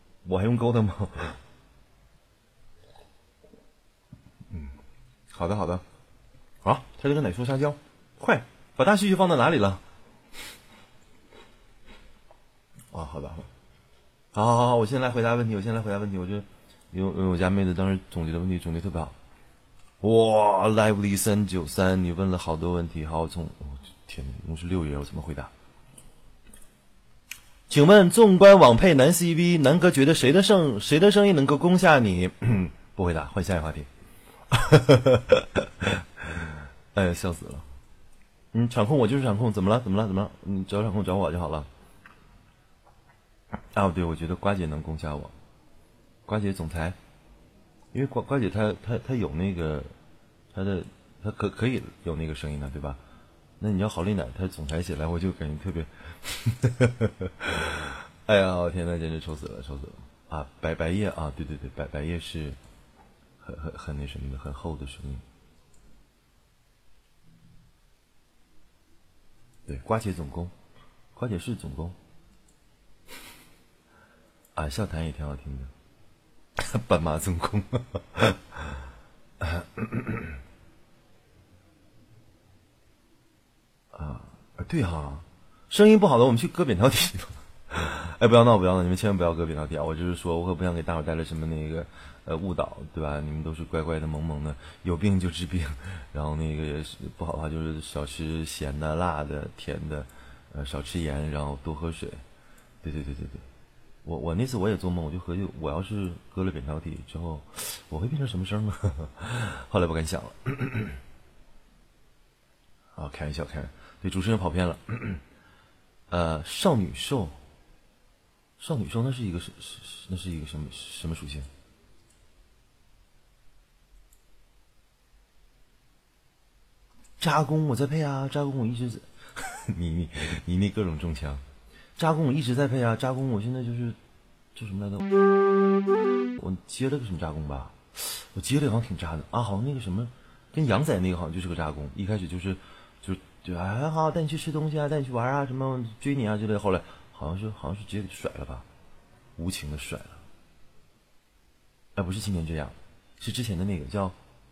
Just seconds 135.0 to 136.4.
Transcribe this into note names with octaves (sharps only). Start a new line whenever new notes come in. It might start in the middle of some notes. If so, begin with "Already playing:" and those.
Already playing: G3
G4
B3 G4
A4
G4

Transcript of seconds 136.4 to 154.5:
我接了个什么扎工吧？我接了好像挺扎的啊，好像那个什么跟杨仔那个好像就是个扎工，一开始就是就就哎好带你去吃东西啊，带你去玩啊，什么追你啊之类，后来好像是好像是直接甩了吧，无情的甩了。哎，不是今年这样，是之前的那个叫